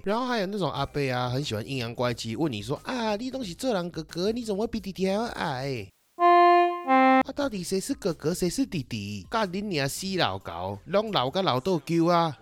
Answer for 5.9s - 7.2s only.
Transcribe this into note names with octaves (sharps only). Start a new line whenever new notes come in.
F4
C4